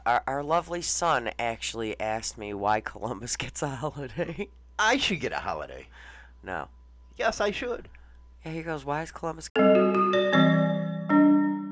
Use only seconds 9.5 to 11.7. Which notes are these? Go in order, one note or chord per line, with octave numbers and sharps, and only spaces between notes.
G3 C4 A4
F#4
F#4
D5
E3 G3 C4 D5
G3 D4